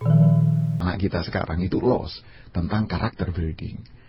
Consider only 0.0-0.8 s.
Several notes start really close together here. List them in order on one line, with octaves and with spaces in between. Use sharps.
A#2 D#3 F3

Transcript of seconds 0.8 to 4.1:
anak kita sekarang itu loss tentang karakter building.